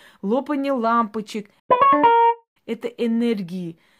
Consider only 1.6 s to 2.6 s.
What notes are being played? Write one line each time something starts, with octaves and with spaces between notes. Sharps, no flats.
B4
C#5
D4
A#4